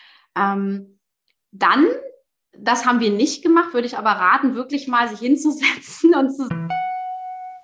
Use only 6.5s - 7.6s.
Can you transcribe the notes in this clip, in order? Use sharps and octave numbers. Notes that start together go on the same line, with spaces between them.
E3
F#5